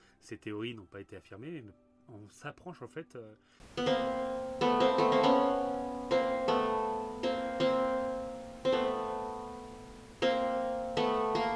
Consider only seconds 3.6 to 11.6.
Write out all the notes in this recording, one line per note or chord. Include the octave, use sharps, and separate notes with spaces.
B3
A#3 C4
A3 B3
A#3 C4
A3 B3
A#3 C4
B3 C#4
A#3 C4
A3 B3
A#3 C4
A#3 C4
C4
A3 B3
A#3 C4
A3 B3
A#3